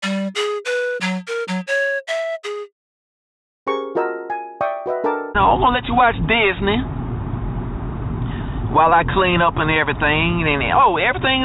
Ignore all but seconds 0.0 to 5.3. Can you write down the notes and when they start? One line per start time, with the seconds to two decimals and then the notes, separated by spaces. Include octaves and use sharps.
0.03 G3
0.35 G#4
0.65 B4
1.01 F#3
1.27 A#4
1.48 F#3
1.67 C#5
2.08 E5
2.44 G#4
3.67 C#4 G4 G#4 A#4 C5 C#6
3.95 F4 F#4 A#4 D#5 A5 E6
4.30 G#5
4.61 D5 E5 G5 C#6 D#6
4.86 F#4 B4 D#5 E5
5.04 D4 A4 A#4 G5 A5 D6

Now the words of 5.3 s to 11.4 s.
know, I'm gonna let you watch Disney while I clean up and everything. And oh, everything